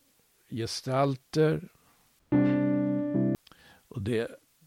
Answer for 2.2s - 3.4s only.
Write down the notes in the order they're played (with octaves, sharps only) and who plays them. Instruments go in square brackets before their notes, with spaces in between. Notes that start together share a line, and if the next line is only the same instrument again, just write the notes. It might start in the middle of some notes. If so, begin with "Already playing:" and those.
[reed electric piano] C3 G3 C4 [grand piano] D4
[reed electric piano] C3 G3 C4 E4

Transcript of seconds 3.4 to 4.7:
Och det